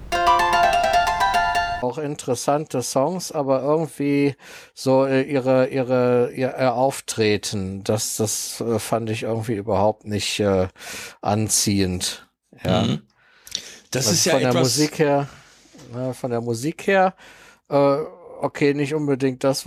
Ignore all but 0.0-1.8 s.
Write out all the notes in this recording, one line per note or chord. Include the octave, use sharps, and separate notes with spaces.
F4 C5 F5
B5 D6
A5 C6
F5 A5
E5 G5
F5
E5 G5
F5 A5
A5 C6
G5 B5
F5 A5
F5 A5